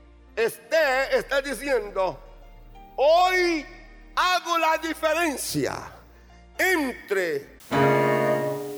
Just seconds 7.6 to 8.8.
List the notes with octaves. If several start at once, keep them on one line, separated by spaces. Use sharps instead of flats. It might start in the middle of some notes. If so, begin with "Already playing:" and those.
A#2 C#3 A3 B3 C#4 D4 G#4 D#5